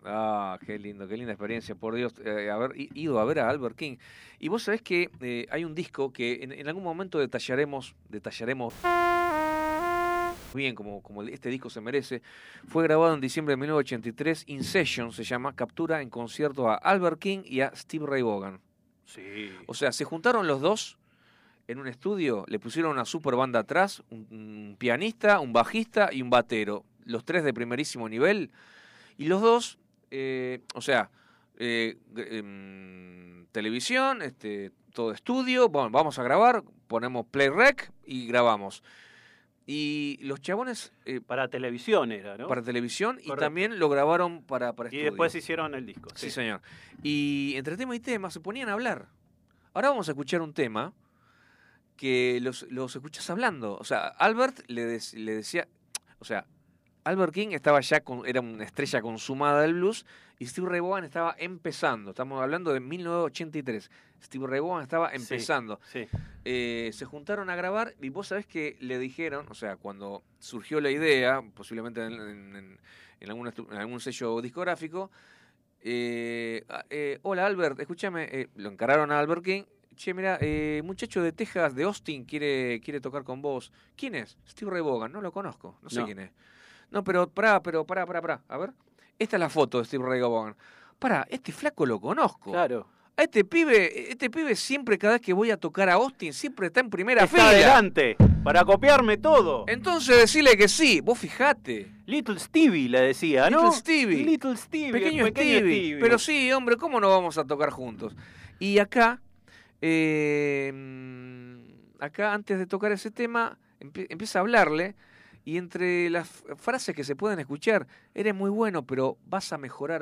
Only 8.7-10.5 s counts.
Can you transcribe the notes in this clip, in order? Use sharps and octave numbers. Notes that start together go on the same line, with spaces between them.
F4
D#4
F4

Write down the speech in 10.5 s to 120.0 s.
bien, como, como este disco se merece. Fue grabado en diciembre de 1983, In Session se llama, captura en concierto a Albert King y a Steve Ray Vaughan. Sí. O sea, se juntaron los dos en un estudio, le pusieron una super banda atrás, un, un pianista, un bajista y un batero, los tres de primerísimo nivel, Y los dos, eh, o sea, eh, em, televisión, este, todo estudio, bueno, vamos a grabar, ponemos play rec y grabamos. Y los chabones... eh, Para televisión era, ¿no? Para televisión y también lo grabaron para, para y estudio. después hicieron el disco. Sí, señor. Y entre tema y tema se ponían a hablar. Ahora vamos a escuchar un tema que los, los escuchas hablando. O sea, Albert le, le decía. O sea, Albert King estaba ya con, era una estrella consumada del blues y Steve Ray Vaughan estaba empezando. Estamos hablando de 1983. Steve Ray Vaughan estaba empezando. Sí. Eh, se juntaron a grabar y vos sabés que le dijeron, o sea, cuando surgió la idea, posiblemente en, en- en- en algún sello discográfico, eh, ah, eh, hola Albert, escúchame, eh, lo encararon a Albert King. Che, mira, eh, muchacho de Texas, de Austin, quiere, quiere tocar con vos. ¿Quién es? Steve Ray Vaughan, no lo conozco, no sé No. quién es. No, pero pará, pero pará, pará, pará. A ver, esta es la foto de Steve Ray Vaughan. Pará, este flaco lo conozco. Claro. A este pibe, este pibe siempre, cada vez que voy a tocar a Austin, siempre está en primera Está fila. adelante, para copiarme todo. Entonces decirle que sí, vos fijate. Little Stevie le decía, ¿no? Little Stevie. Little Stevie. Pequeño Stevie. Stevie. Pero sí, hombre, ¿cómo no vamos a tocar juntos? Y acá, mm, acá antes de tocar ese tema, empie- empieza a hablarle. Y entre las frases que se pueden escuchar, eres muy bueno, pero vas a mejorar